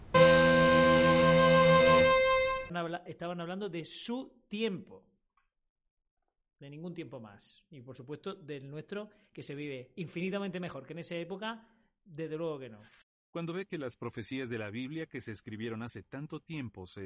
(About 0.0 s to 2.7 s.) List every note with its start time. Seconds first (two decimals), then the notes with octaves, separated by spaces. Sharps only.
0.15 E2 E3 C5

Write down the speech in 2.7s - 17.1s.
estaban hablando de su tiempo de ningún tiempo más. Y por supuesto del nuestro, que se vive infinitamente mejor que en esa época, desde luego que no. Cuando ve que las profecías de la Biblia que se escribieron hace tanto tiempo se